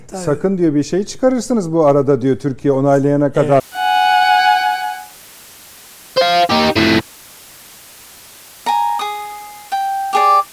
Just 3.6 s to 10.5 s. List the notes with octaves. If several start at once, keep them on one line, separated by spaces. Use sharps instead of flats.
F#5 G#5
C5 F5
D#4 G4
F2 A2
G#5 A#5
G#4 D#6
G5
G4 G#4 D5